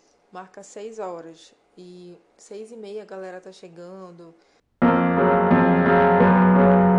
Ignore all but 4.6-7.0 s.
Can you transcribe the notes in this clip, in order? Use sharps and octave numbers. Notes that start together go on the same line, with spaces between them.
F2 A#3
C#3 F#3
F2
C#3 F#3
F#2 B3
C#3 F#3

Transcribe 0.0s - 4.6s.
marca seis horas e seis e meia a galera tá chegando,